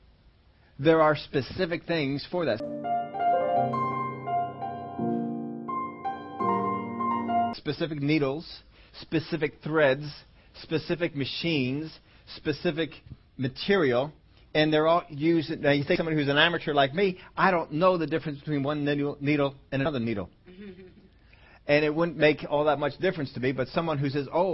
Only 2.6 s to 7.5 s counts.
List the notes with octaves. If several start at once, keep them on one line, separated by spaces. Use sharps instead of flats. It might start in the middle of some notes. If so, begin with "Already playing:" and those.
Already playing: D3 A#3 D5
F5
G5
F5
C5
D5
F5
C3 A#3 G5
C6
C6
F5
G5
D3 F3 A#3
C6
G5
A#2 G3 A#3 C6
A#5
C6
C6
A#5
F5